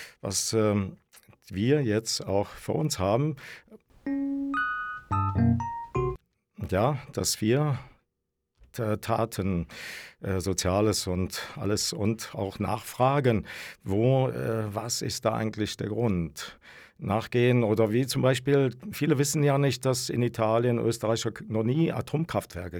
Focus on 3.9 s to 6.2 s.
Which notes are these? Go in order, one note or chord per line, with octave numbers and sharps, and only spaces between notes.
C#4
D#6 F#6
G2 A5 D#6 E6
F#2 B2 A#3
A#5
A1 C3 F#4 C6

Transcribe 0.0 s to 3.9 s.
was ähm, wir jetzt auch vor uns haben.